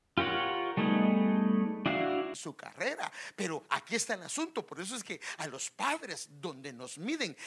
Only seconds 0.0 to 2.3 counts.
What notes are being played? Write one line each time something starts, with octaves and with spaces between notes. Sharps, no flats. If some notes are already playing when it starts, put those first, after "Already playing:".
F4 G4 A#4 C#5 F#5
G3 A3 B3 D#4 G#4
D4 E4 F#4 F5